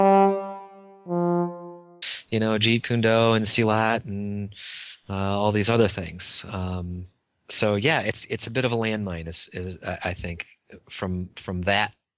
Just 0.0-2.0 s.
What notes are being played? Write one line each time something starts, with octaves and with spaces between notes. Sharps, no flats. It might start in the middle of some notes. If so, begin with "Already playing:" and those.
Already playing: G3
F3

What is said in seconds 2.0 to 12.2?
you know, Jeet Kune Do and Silat and uh, all these other things. Um, so yeah, it's it's a bit of a landmine, is, is I think from from that